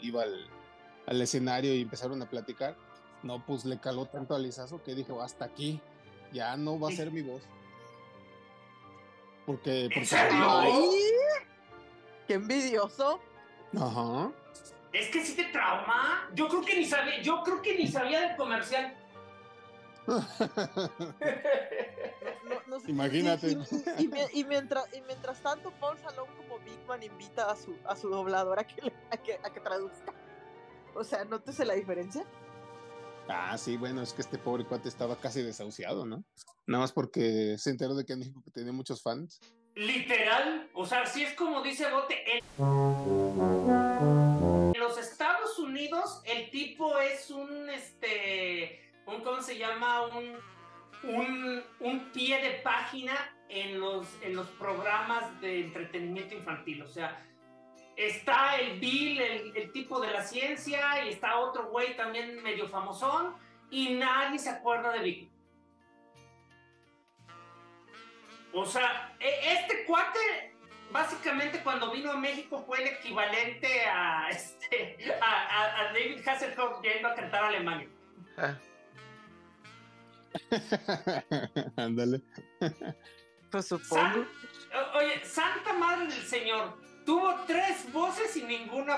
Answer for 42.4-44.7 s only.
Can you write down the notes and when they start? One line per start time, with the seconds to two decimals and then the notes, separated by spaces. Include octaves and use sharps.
42.59 C#3
43.03 G2
43.35 F#2
43.65 B3
44.00 D3
44.38 F2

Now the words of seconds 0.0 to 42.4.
iba al, al escenario y empezaron a platicar. No, pues le caló tanto a Lizazo que dijo, hasta aquí, ya no va a ser mi voz. Porque, porque. ¡Qué envidioso! Ajá. Es que sí te trauma. Yo creo que ni sabía, yo creo que ni sabía del comercial. No- no sé- Imagínate. Y, y- y mi- y mientras, y mientras tanto, Paul Salón como Big Man invita a su, a su doblador a que, le- a que, a que traduzca. O sea, nótese la diferencia. Ah, sí, bueno, es que este pobre cuate estaba casi desahuciado, ¿no? Nada más porque se enteró de que en México tenía muchos fans. Literal, o sea, sí es como dice Bote,